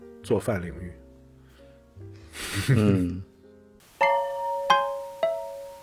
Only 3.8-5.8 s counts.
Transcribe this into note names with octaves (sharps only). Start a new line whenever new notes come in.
C#5 A5 A#5 C7
G#5 C6 G6
E5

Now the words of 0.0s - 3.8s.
做饭领域。嗯，